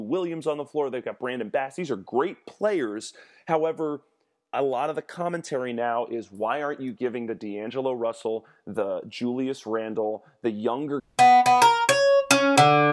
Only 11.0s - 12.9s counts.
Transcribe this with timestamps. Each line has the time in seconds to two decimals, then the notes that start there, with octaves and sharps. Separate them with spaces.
11.19 B3
11.46 B3
11.62 A#4
11.89 C#5
12.31 C#4
12.58 D3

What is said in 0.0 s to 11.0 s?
Williams on the floor, they've got Brandon Bass. These are great players. However, a lot of the commentary now is why aren't you giving the D'Angelo Russell, the Julius Randle, the younger